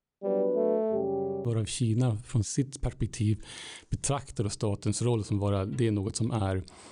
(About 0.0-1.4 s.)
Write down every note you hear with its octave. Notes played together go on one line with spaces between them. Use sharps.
F#3 G3 B3 D4 F#4 B4
A3
F#2 C#3 G3 C#4 G4